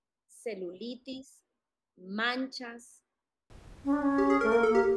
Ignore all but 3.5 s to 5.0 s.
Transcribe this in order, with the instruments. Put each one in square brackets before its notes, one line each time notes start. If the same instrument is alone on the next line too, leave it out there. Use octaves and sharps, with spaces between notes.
[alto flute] C#4
D4
C#4
[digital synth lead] G4
G#4
[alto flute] A3 [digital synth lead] A#4
[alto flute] A#3 [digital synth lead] A#4
[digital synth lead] A4
[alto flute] A#3
[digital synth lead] G4